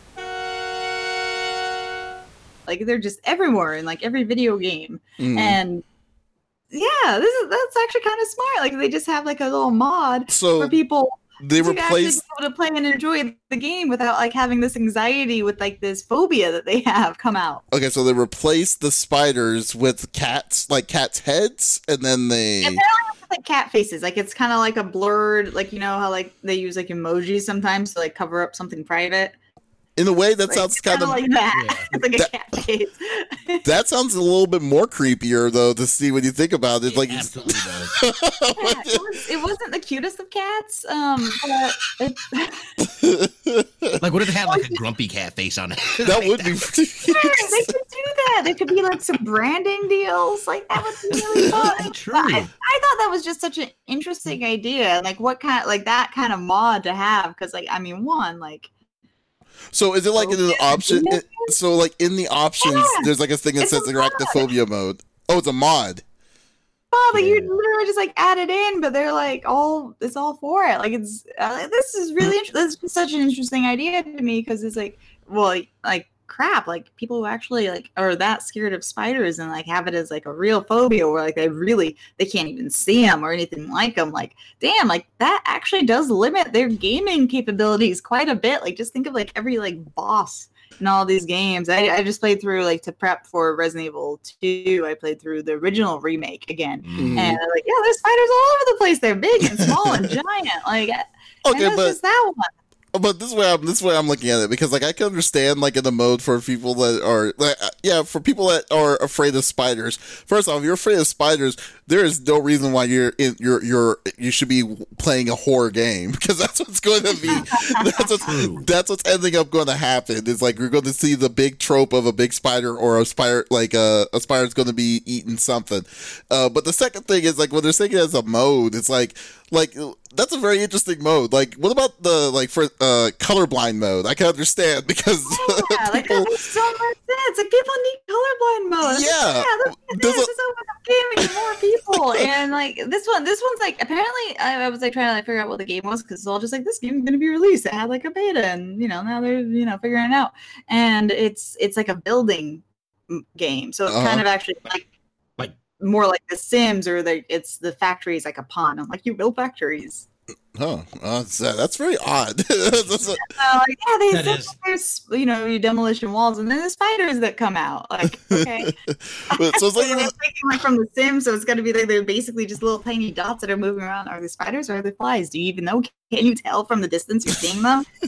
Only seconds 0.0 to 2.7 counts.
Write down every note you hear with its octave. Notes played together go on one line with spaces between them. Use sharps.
F#4 A#4 F5 F#5